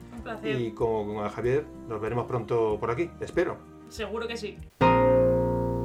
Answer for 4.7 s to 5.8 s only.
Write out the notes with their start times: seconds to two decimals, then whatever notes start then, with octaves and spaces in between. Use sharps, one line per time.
4.81 A#1 C4 A#4 C5 A#5 D#6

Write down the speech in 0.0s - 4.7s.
Un placer. Y como con Javier, nos veremos pronto por aquí, espero. Seguro que sí.